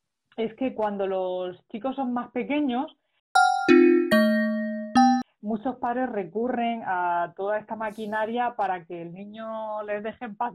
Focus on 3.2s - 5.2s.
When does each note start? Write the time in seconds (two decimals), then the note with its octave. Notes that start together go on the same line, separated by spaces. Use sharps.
3.35 F#5 G5 F6
3.69 C4 D#4 F4
4.11 A3 D#5 A#6
4.95 B3 G5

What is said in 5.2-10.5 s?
muchos padres recurren a toda esta maquinaria para que el niño les deje en paz